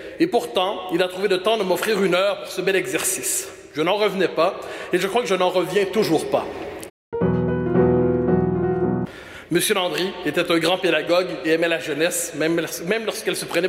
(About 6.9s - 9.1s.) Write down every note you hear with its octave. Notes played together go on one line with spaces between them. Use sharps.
A#4
E2 B2 F#3 B3 B4
B4
F4
E2 B2 F#3 B3 F#4
F4
E2 B2 F#3 B3 F#4
F4
F#4
F4
B2 F#3 B3 F#4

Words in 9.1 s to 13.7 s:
Monsieur Landry était un grand pédagogue et aimait la jeunesse, même, même lorsqu'elle se prenait